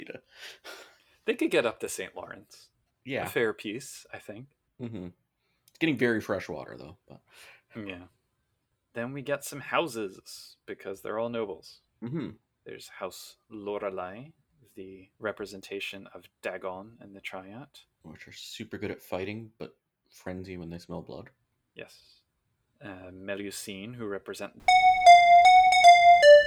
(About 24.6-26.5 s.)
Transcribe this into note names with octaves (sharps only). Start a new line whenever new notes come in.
F#5
F5
F#5
F#5
F5
D5